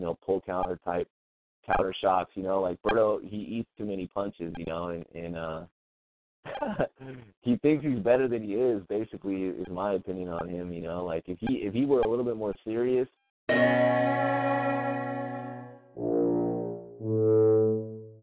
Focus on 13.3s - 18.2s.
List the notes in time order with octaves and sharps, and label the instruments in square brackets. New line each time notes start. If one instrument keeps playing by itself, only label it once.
[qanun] B2 [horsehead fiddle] C#4 [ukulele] D#5
[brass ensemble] A#1
A2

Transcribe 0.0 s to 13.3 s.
know, pull counter type counter shots, you know, like Berto he eats too many punches, you know, and, and uh he thinks he's better than he is, basically is my opinion on him, you know. Like if he if he were a little bit more serious